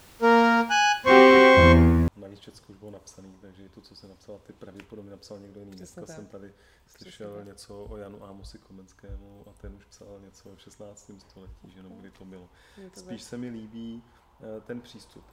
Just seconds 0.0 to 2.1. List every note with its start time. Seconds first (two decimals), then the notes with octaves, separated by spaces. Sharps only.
0.22 A#3 A#4
0.70 G#5 F#6
1.06 C4 F#4 G4 C5 C#6
1.57 E2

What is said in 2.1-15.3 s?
Navíc všechno už bylo napsané, takže to, co se napsala, ty pravděpodobně napsal někdo jiný. Dneska jsem tady slyšel něco o Janu Amosi Komenskému a ten už psal něco v 16. století, že jenom kdy to bylo. To Spíš se mi líbí eh, ten přístup.